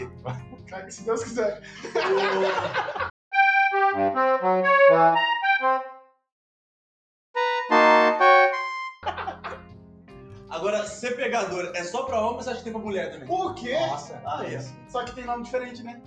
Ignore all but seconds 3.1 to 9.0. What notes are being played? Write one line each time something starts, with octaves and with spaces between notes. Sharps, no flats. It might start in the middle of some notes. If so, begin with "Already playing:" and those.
G5
G4
G2
C4
F#3
C#5
E3
A#5
G5
C4
B4 A#5
A#3 D#4 F#4 A5 C6
F#4 C#5 G5
C6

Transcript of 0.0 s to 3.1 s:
aqui. Cara, se Deus quiser.